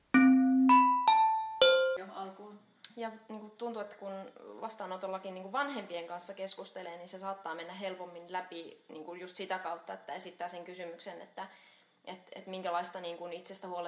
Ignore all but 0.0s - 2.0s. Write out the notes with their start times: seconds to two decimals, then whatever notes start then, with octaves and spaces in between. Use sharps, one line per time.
0.14 C4
0.69 B5
1.08 A5
1.62 C5